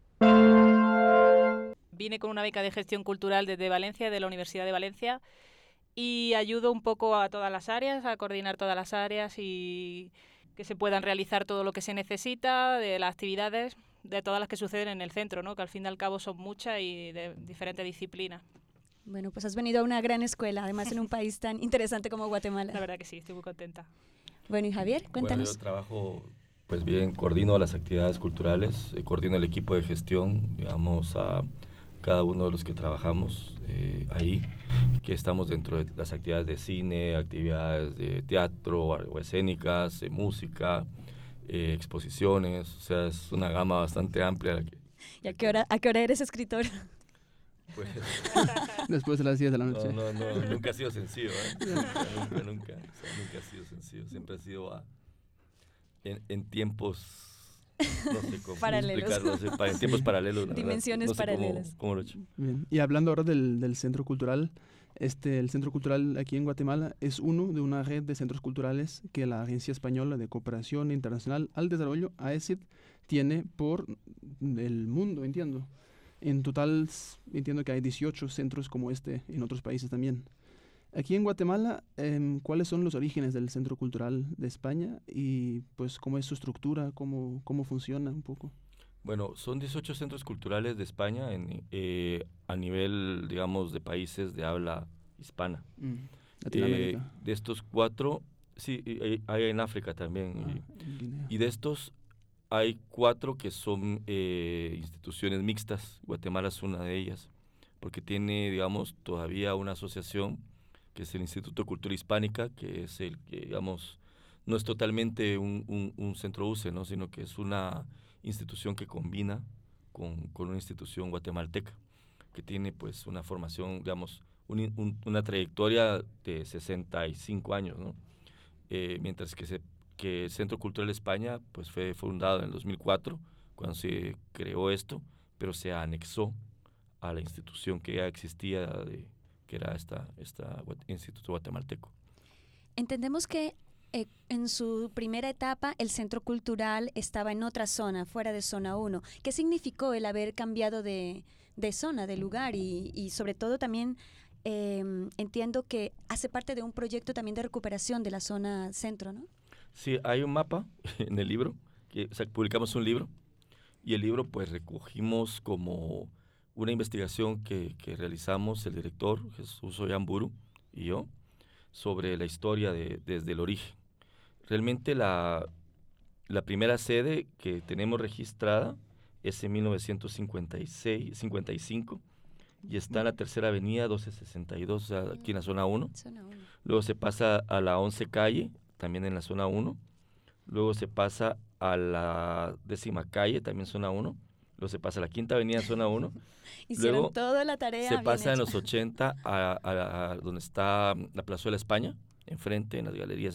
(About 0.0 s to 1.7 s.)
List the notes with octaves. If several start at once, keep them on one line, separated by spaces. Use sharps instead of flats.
A3 C5 F5